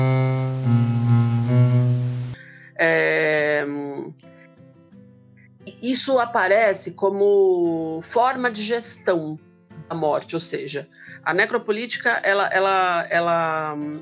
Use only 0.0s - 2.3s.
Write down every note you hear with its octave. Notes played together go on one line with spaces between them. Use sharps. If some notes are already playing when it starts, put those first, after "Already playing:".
Already playing: C3
A#2
A#2
B2